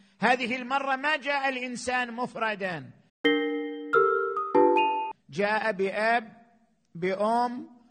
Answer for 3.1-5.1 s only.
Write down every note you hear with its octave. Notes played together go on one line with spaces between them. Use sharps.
D4 A#4 A#6 C7 G7
G4 A4 A#4 E6 F6
D#6
D4 F4 G4 B4 A5
A5 D#7 F7